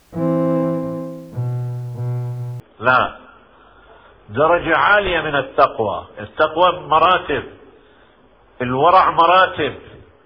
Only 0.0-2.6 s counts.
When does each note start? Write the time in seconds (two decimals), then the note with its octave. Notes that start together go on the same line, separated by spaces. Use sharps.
0.14 E3 C4
1.33 B2
1.96 B2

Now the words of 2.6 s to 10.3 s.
لا. درجة عالية من التقوى. التقوى مراتب. الورع مراتب.